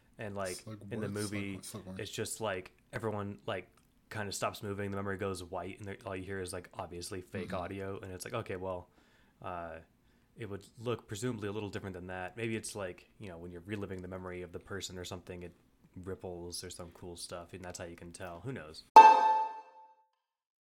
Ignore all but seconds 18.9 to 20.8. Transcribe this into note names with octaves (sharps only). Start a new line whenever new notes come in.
C5 A5